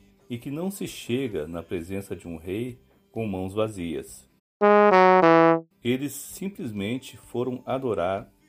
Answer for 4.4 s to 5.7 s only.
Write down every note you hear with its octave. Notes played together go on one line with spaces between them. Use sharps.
G#3
F#3
E3